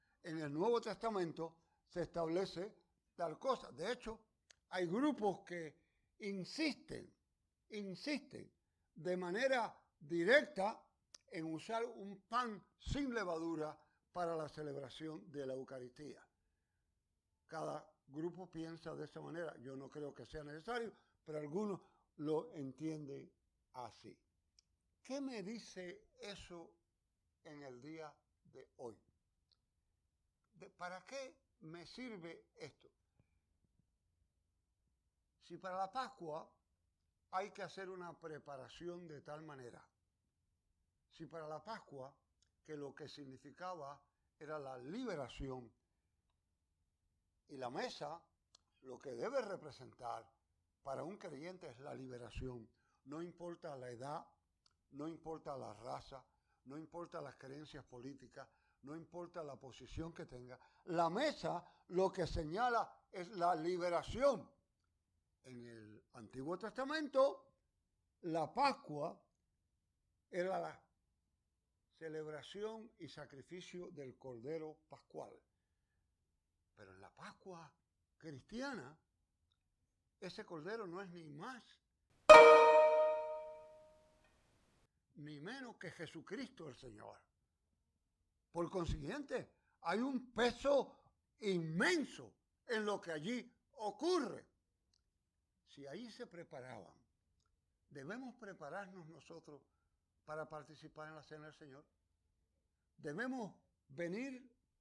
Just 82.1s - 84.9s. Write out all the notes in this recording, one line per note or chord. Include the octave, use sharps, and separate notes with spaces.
A#4 D#5